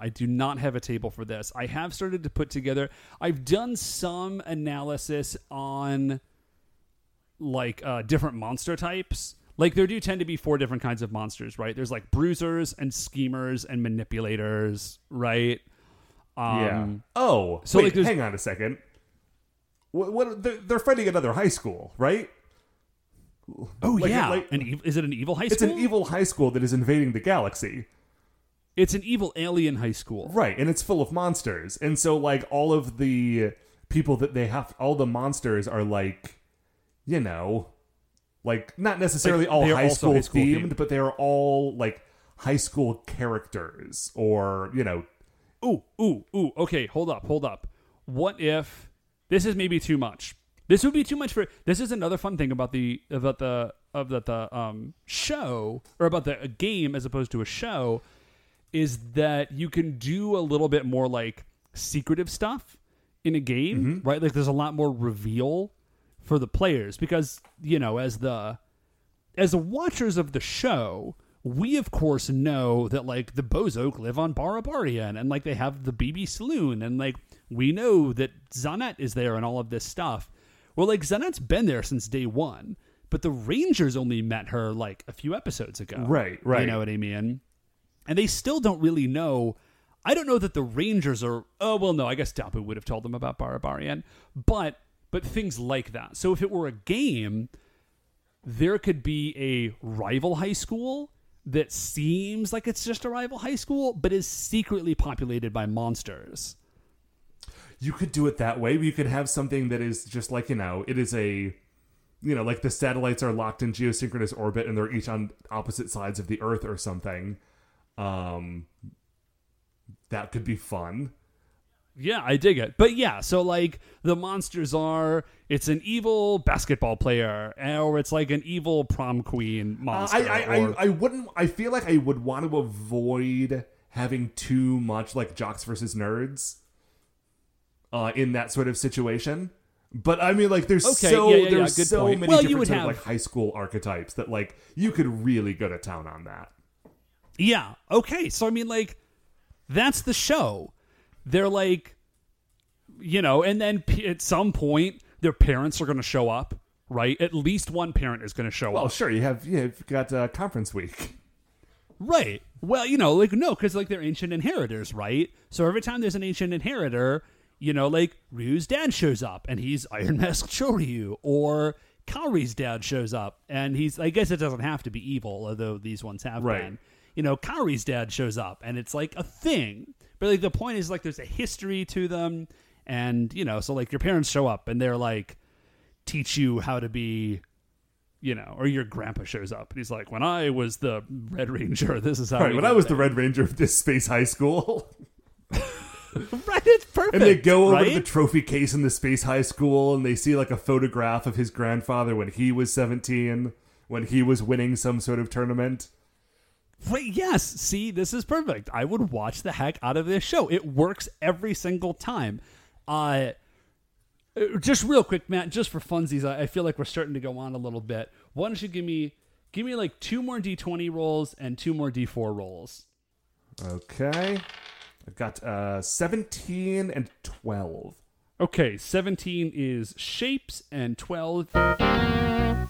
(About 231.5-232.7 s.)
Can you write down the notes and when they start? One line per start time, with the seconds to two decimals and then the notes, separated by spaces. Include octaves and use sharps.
231.55 C2 F3 A#4 D#5
231.80 D1 G3 A#3 C4 D4
231.97 G1 E2 F#4
232.39 B1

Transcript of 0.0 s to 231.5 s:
I do not have a table for this. I have started to put together. I've done some analysis on like uh, different monster types. Like there do tend to be four different kinds of monsters, right? There's like bruisers and schemers and manipulators, right? Um, yeah. Oh, so, wait, like, hang on a second. What? what they're, they're fighting another high school, right? Oh Like- yeah, like- an ev- is it an evil high school? It's an evil high school that is invading the galaxy. It's an evil alien high school. Right, and it's full of monsters. And so like all of the people that they have all the monsters are like you know like not necessarily Like, all high school, high school themed, themed. but they're all like high school characters or, you know, Ooh, ooh, ooh. Okay, hold up, hold up. What if this is maybe too much? This would be too much for. This is another fun thing about the about the of the, the um show or about the a game as opposed to a show is that you can do a little bit more like secretive stuff in a game, right? Like there's a lot more reveal for the players because you know as the as the watchers of the show, we of course know that like the Bowzock live on Barabarian and like they have the BB Saloon and like we know that Zanet is there and all of this stuff. Well, like Zanet's been there since day one, but the Rangers only met her like a few episodes ago. Right, right. You know what I mean? And they still don't really know. I don't know that the Rangers are. Oh well, no. I guess Dapu would have told them about Barabarian, but but things like that. So if it were a game, there could be a rival high school that seems like it's just a rival high school, but is secretly populated by monsters. You could do it that way. You could have something that is just like, you know, it is a you know, like the satellites are locked in geosynchronous orbit and they're each on opposite sides of the earth or something. Um that could be fun. Yeah, I dig it. But yeah, so like the monsters are it's an evil basketball player, or it's like an evil prom queen Uh, monster. I, I, or- I, I wouldn't. I feel like I would want to avoid having too much like jocks versus nerds uh, in that sort of situation. But I mean, like, there's Okay, so yeah, yeah, yeah, there's good so point. many Well, you different would sort of, have- like high school archetypes that like you could really go to town on that. Yeah. Okay. So I mean, like, that's the show. They're like, you know, and then p- at some point, their parents are going to show up, right? At least one parent is going to show up. Well, up, sure, you have yeah, you've got uh, conference week. right? Well, you know, like no, because like they're ancient inheritors, right? So every time there's an ancient inheritor, you know, like Ryo's dad shows up and he's Iron Mask Kohryu, or Kaori's dad shows up and he's. I guess it doesn't have to be evil, although these ones have Right. been. you know, Kaori's dad shows up and it's like a thing. But like the point is like there's a history to them and you know, so like your parents show up and they're like teach you how to be you know, or your grandpa shows up and he's like, When I was the Red Ranger, this is how Right, when I was the. Red Ranger of this space high school, Right, it's perfect. and they go over to the trophy case in the space high school, and they see like a photograph of his grandfather when he was seventeen, when he was winning some sort of tournament. Wait, yes. See, this is perfect. I would watch the heck out of this show. It works every single time. Uh uh, just real quick, Matt, just for funsies, I I feel like we're starting to go on a little bit. Why don't you give me give me like two more D twenty rolls and two more D four rolls? Okay, I've got uh, seventeen and twelve. Okay, seventeen is shapes and twelve